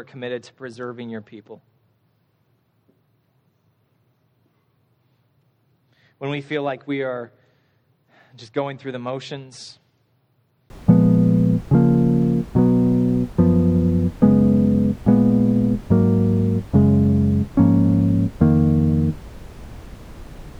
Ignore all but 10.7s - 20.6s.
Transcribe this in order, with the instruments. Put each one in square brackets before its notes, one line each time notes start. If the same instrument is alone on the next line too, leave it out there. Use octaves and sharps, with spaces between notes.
[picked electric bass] A#2 F3 G#3 B3
C#3 F3 A#3
B2 F#3 B3
F#2 F3 B3
F#2 C#3 G#3 B3
A#2 G#3 B3
G#2 F#3 A#3
F#2 C#3 G#3
G#2 F3 A#3 C#4
F2 D#3 A#3